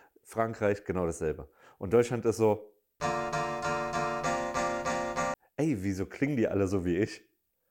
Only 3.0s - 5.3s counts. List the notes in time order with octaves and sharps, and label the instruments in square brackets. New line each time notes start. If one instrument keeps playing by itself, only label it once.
[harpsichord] D3 A#3 F4
D3 A#3 F4
D3 A#3 F4
D3 A#3 F4
C3 A#3 D4 F4
C3 A#3 D4 F4
C3 A#3 D4 F4
C3 A#3 D4